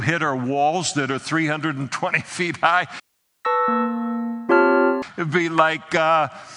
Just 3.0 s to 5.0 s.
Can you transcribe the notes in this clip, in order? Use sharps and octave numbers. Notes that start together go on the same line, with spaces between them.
B4 A5 C#6 E6 A#6
A#3
C4 F4 G4 C#5 A5 F6